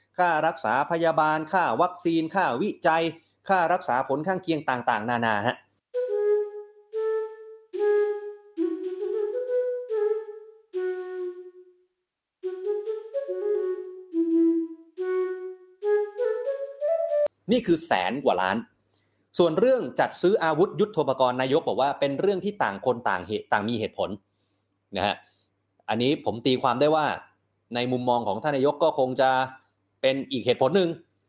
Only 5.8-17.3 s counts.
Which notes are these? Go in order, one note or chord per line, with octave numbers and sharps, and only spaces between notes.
B4
G#4
A4
F#4
G#4
E4
F#4
F#4
G#4
F#4
A4
G#4
B4
B4
A4
G#4
A4
F#4
F#4
G#4
A4
C#5
F#4
G#4
F#4
E4
E4
F#4
G#4
B4
A4
C#5
D5
E5
D5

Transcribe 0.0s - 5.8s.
ค่ารักษาพยาบาล ค่าวัคซีน ค่าวิจัยค่ารักษาผลข้างเคียงต่างๆ นานาฮะ